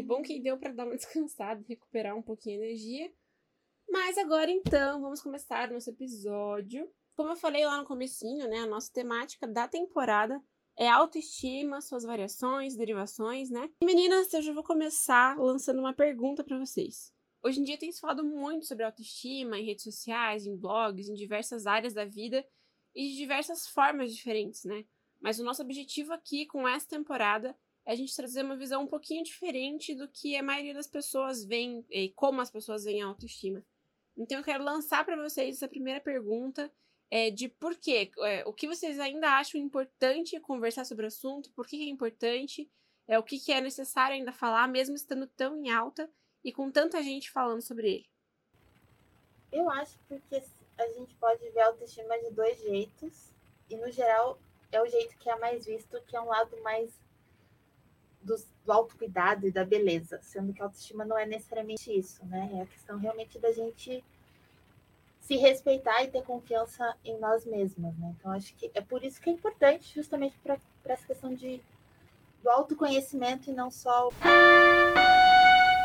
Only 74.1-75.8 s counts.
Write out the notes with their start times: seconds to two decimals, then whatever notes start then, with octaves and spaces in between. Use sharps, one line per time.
74.22 F4 D5
74.95 F#5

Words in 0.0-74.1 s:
bom que deu para dar uma descansada, recuperar um pouquinho a energia. Mas agora então, vamos começar nosso episódio. Como eu falei lá no comecinho, né, a nossa temática da temporada é autoestima, suas variações, derivações, né? Meninas, eu já vou começar lançando uma pergunta para vocês. Hoje em dia tem se falado muito sobre autoestima em redes sociais, em blogs, em diversas áreas da vida e de diversas formas diferentes, né? Mas o nosso objetivo aqui com essa temporada é a gente trazer uma visão um pouquinho diferente do que a maioria das pessoas vê e como as pessoas veem a autoestima. Então eu quero lançar para vocês essa primeira pergunta é, de por quê, é, o que vocês ainda acham importante conversar sobre o assunto, por que é importante, é o que, que é necessário ainda falar, mesmo estando tão em alta e com tanta gente falando sobre ele. Eu acho porque a gente pode ver a autoestima de dois jeitos e no geral é o jeito que é mais visto, que é um lado mais do, do autocuidado e da beleza, sendo que a autoestima não é necessariamente isso, né? É a questão realmente da gente se respeitar e ter confiança em nós mesmas, né? Então acho que é por isso que é importante, justamente para essa questão de do autoconhecimento e não só